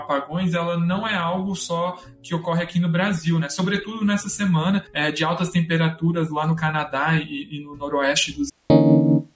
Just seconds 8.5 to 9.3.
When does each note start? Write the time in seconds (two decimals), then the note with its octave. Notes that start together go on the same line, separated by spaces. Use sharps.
8.70 D3 E3 A#3 C#4 D#4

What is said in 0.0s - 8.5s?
apagões, ela não é algo só que ocorre aqui no Brasil, né? Sobretudo nessa semana é, de altas temperaturas lá no Canadá e, e no noroeste dos